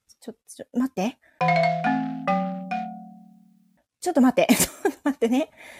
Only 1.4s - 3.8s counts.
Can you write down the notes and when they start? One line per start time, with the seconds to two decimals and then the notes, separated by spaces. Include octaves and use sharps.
1.41 E3 F#5
1.48 F5
1.56 E5
1.63 F5
1.84 A3 C4 F#5
2.28 F#3 G5
2.71 A3 F#5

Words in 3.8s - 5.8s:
ちょっと待って。ちょっと待ってね。